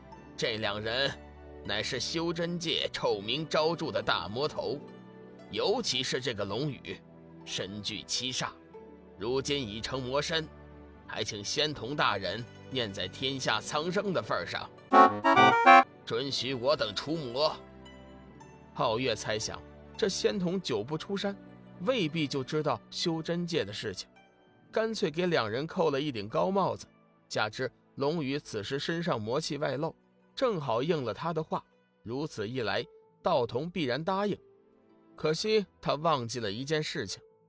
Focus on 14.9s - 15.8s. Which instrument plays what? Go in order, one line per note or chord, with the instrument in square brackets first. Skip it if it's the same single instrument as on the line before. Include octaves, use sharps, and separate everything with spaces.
[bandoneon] A3 C4 C#4 F#4
G#2
C#4 E4 A#5
A2 C3 G4 F#5 D6
A#4
C4 F4 C5 C#5 G5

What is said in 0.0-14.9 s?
这两人乃是修真界臭名昭著的大魔头，尤其是这个龙宇，身具七煞，如今已成魔身。”还请仙童大人念在天下苍生的份上，